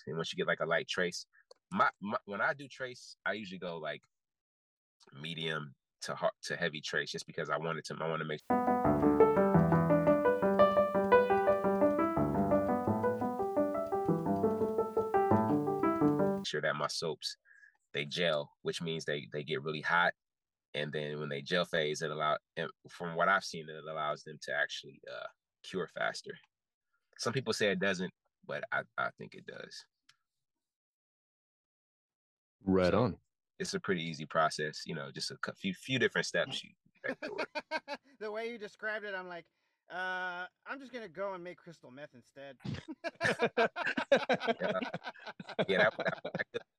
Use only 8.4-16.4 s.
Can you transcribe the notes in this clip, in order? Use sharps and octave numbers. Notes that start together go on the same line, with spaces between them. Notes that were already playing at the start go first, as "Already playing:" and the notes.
B3
B3
D2
D3
A4
G3
E2
E2
D4
D4
B4
G3
D5
D5
G3
B4
G4
D5
G3
D4
E4
D2
G2
D4
B3
A2
B4
B3
G4
D4
E5
G4
E3
G2
A3
A3
A4
A4
G4
A2
D3
G4
E4
D3
G3